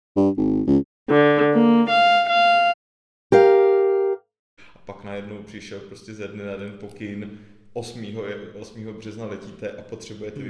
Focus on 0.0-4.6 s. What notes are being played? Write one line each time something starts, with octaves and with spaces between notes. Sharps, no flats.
G2
G#1
C#2
D3
A#3
F5
F5
G4 A#4 F5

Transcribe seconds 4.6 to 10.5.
a pak najednou přišel prostě ze dne na den pokyn, 8. 8. března letíte a potřebujete hmm.